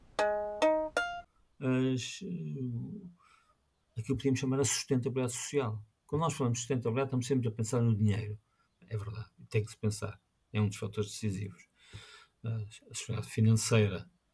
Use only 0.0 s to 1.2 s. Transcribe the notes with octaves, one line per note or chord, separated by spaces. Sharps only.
G#3
D#4
F5